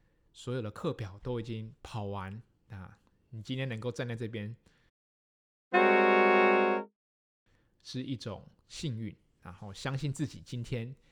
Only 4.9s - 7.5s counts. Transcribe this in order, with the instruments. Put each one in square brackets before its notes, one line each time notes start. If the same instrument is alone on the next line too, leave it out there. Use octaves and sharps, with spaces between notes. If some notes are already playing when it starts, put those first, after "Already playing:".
[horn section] G3 G#3 C4 F#4 A#4 C#5